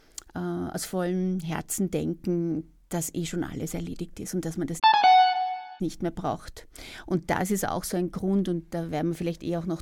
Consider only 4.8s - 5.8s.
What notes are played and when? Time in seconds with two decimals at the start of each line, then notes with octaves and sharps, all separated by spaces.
4.84 A5
4.94 G#5
5.04 F#5